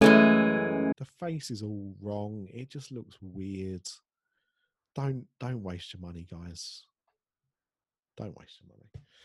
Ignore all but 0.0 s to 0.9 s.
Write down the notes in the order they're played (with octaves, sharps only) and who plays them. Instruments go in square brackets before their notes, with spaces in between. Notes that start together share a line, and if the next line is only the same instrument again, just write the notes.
[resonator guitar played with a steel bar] F#2 E3 G#3 [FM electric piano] A3 C#4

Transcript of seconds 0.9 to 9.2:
The face is all wrong. It just looks weird. Don't don't waste your money, guys. Don't waste your money.